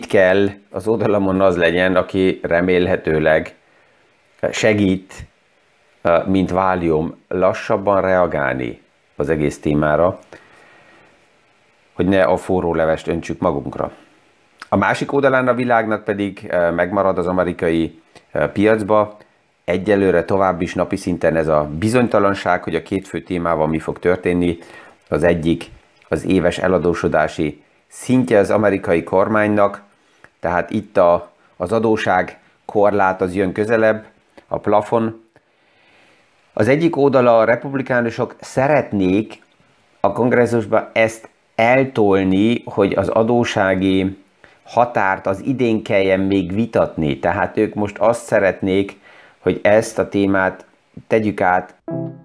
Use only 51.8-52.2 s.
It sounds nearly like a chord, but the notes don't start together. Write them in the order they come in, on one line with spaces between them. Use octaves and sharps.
E4 E3 C3